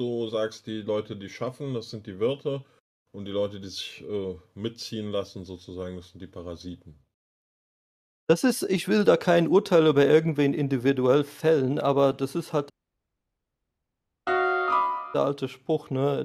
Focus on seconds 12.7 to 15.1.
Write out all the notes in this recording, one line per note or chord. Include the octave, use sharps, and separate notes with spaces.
F#4 C#5 D#5 F5
B5 D6 D#6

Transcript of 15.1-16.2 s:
der alte Spruch, ne?